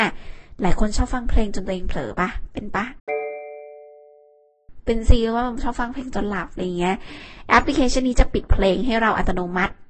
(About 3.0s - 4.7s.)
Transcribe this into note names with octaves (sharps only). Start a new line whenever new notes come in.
A4 D5 F#5 C7 D7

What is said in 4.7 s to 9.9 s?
เป็นซีว่าชอบฟังเพลงจนหลับอะไรเงี้ยแอปพลิเคชันนี้จะปิดเพลงให้เราอัตโนมัติ